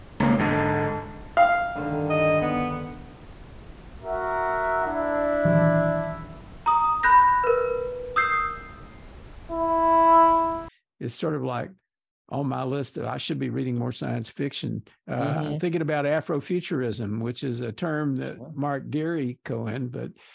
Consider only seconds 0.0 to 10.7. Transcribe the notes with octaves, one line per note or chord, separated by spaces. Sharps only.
C#2 A#3
G#2 D3
F5
G2 D3 D#3
D#5
B3
F#4 A#4 E5
D4 E4
D#1 E3 F#3
A#5 D#6
B5 F#6 G6 A#6
A#4 B4
D#6 E6 G6 C7
E4